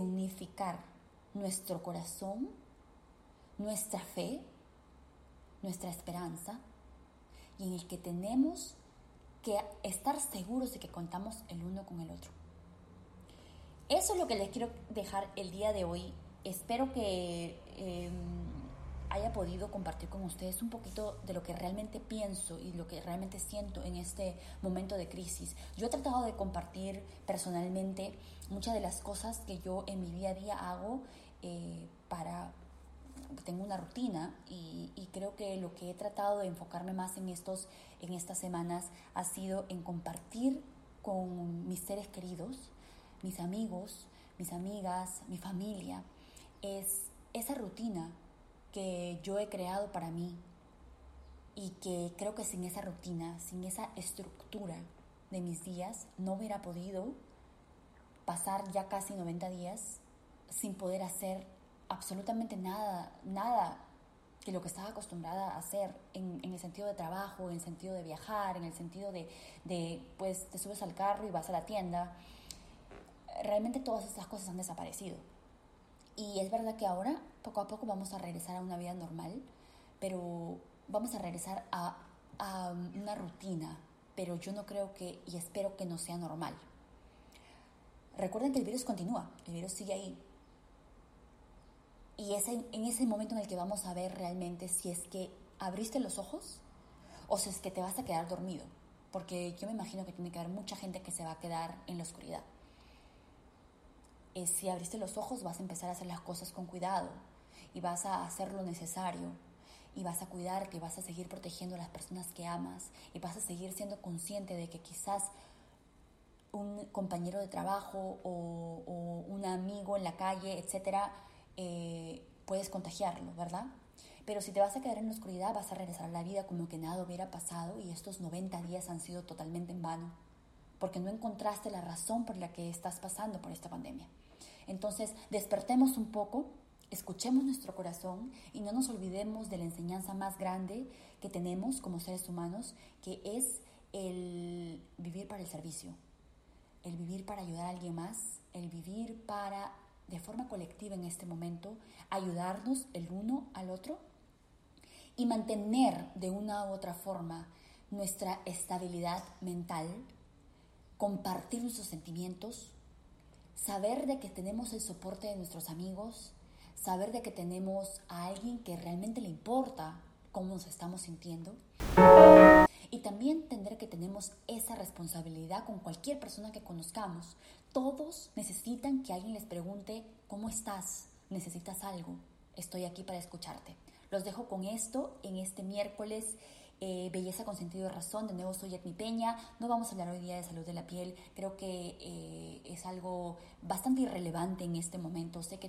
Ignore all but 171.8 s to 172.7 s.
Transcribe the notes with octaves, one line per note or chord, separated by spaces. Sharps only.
F#3 A4
D#4
F#3